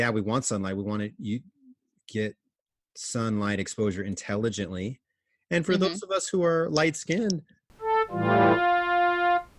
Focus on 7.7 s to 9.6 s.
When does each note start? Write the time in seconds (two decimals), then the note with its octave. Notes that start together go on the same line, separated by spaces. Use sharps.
7.81 A4
8.11 A2 E3 G3 F4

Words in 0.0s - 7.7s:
Yeah we want sunlight. We want to you get sunlight exposure intelligently. And for Mhm. those of us who are light skinned